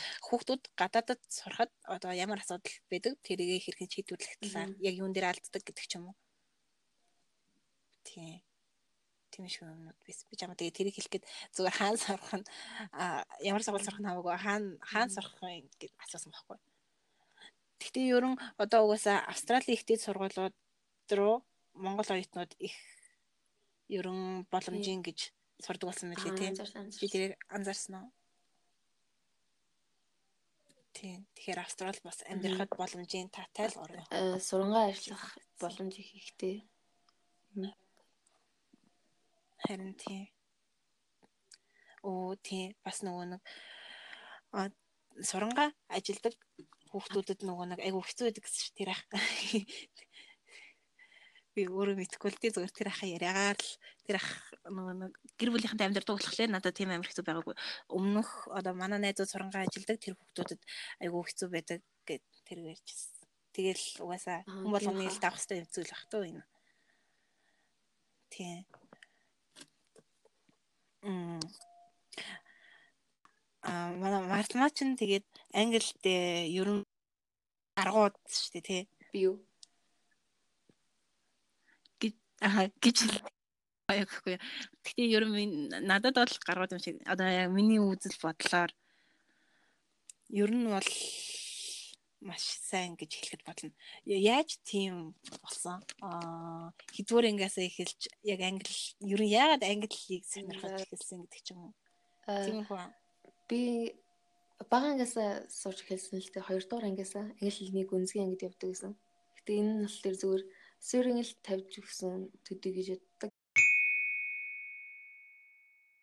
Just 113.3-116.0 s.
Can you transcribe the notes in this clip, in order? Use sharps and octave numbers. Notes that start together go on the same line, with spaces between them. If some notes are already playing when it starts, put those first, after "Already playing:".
C#7 D#7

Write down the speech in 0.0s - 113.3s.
хүүхдүүд гадаадд сурахад одоо ямар асуудал байдаг тэрийг хэрхэн шийдвэрлэх талаар яг юун дээр алддаг гэдэг ч юм уу. Тийм тийм шиг юмнууд биш. Би чамаа тэгээ тэрийг хэлэхэд зүгээр хаан сурах нь ямар сургууль сурах нь хамаагүй хаан хаан юм гэж асуусан байхгүй. Гэхдээ ерөн одоо угаасаа Австралийн ихтэй сургуулиуд руу Монгол оюутнууд их ерөн боломжийн гэж сурдаг болсон мөлий тийм. Би тэрийг анзаарсан уу? Тийм. Тэгэхээр Австрал бас амьдрахад боломжийн таатай л орно. Э сурангаа ажиллах боломж их ихтэй. Харин тийм. Оо тийм. Бас нөгөө нэг а сурангаа ажилдаг хүүхдүүдэд нөгөө нэг айгу хэцүү байдаг гэсэн чинь тэр ах би өөрөө мэдхгүй л дээ зүгээр тэр ахаа яриагаар л тэр ах нэг гэр бүлийнхэнтэй амьдрал дууглахлаа надад тийм амар хэцүү байгаагүй өмнөх одоо манай найзууд сурангаа ажилдаг тэр хүүхдүүдэд айгүй хэцүү байдаг гэд тэр ярьжсэн. Тэгэл угаасаа хүн болгоны л хэрэгтэй хэцүү л бах туу энэ. Тийм. Мм. А манай математик нь тэгээд англид ерөн аргууд шүү дээ тий. Би юу? Аа гэж аяхгүй. Гэтэ ер нь надад бол гаргаад юм шиг одоо яг миний үзэл бодлоор ер нь бол маш сайн гэж хэлэхэд болно. Яаж тийм болсон? Аа хэдвэр ингээс эхэлж яг англи ер нь яагаад англиг сонирхож эхэлсэн гэдэг ч юм уу? Тиймэрхүү. Би бага ангиас сурч эхэлсэн л дээ. Хоёрдугаар ангиас англи хэлний гүнзгий ангид явдаг гэсэн. Гэтэ энэ нь бол тэр зүгээр сүүрийн л тавьж өгсөн төдий гэж яддаг.